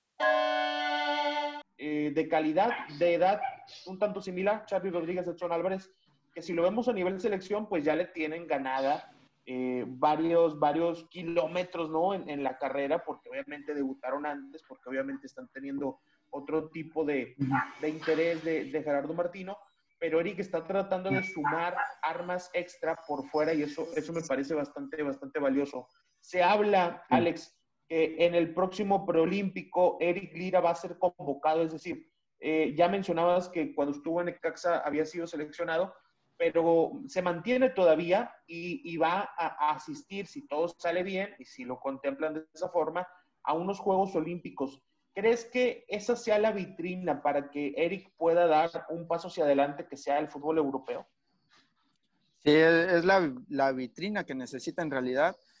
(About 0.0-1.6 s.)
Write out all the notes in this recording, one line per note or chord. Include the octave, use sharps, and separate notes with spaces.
D4 D#5 F#5 C6 G#6